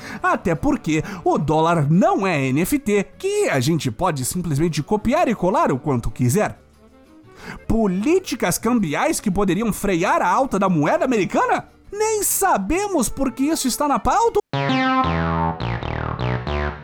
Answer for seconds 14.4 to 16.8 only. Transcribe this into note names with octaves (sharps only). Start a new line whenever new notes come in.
C#3
C4
E2
A#1
D#1
B1
D2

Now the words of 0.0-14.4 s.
Até porque o dólar não é NFT que a gente pode simplesmente copiar e colar o quanto quiser. Políticas cambiais que poderiam frear a alta da moeda americana? Nem sabemos porque isso está na pauta,